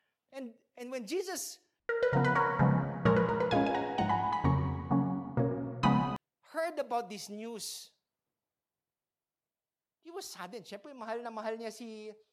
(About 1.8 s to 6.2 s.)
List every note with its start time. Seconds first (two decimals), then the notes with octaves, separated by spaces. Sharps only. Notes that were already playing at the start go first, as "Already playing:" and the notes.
1.89 A#4
2.03 B4
2.13 C#3 F3 B3 A#4
2.25 B4
2.35 A#4 C#5
2.59 C#3 F3 G#3 B3
3.05 A#2 F3 G#3 A#4 C#5
3.16 B4
3.29 A#4
3.40 B4
3.51 A#2 G#3 C#4 F5 G#5
3.66 G#5
3.74 F#5 A#5
3.98 G#2 F3 G#3 F#5 A#5
4.09 G#5 B5
4.32 G#5 B5
4.44 F2 C#3 F#3 A#3 C#4 A#5 C#6
4.90 C#3 F#3 A#3 C#4
5.37 B2 A#3 C#4
5.83 C#3 F3 G#3 B3 B5 D#6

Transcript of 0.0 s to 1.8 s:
And, and when Jesus